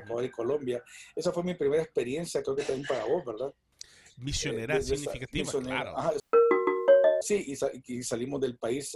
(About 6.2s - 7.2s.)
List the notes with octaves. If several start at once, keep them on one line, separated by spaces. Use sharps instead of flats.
A#4
F#4
F#4
C#5
D#5